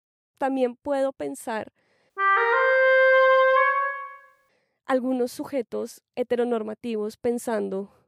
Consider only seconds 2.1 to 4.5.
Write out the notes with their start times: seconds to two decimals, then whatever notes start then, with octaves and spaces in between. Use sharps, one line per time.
2.19 G4
2.37 A#4
2.53 C5
3.56 C#5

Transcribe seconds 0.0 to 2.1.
también puedo pensar